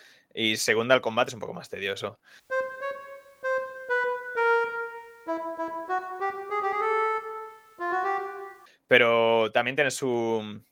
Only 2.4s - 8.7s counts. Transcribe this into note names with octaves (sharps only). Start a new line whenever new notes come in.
C5
C#5
C5
B4
A#4
E4
E4
F#4
G4
G#4
G4
G#4
A4
F4
F#4
G4